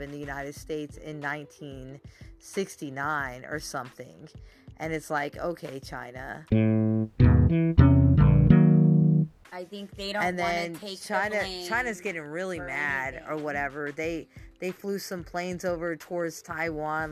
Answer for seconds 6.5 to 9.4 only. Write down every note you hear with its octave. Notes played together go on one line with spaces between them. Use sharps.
A2
D#2 G#2 B2
E3
E2 C3 G#3 C#4
A#1 G2 D3
D#3 F#3 A#3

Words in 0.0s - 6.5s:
in the United States in 1969 or something. And it's like, okay, China.